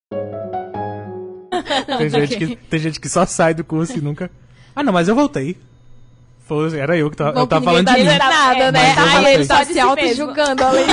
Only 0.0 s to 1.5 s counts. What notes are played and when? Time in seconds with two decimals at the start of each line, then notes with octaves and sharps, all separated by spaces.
0.11 G#2 C#5
0.33 E5
0.43 F#3
0.53 F#5
0.74 G#2 G#5
1.06 F#3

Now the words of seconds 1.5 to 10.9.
tem, gente ok. que, tem gente que só sai do curso e nunca. Ah, não, mas eu voltei. Foi, era eu que tava, Bom, eu tava falando de tá mim. dizendo nada, né? Voltei. ele tá de se auto-julgando ali.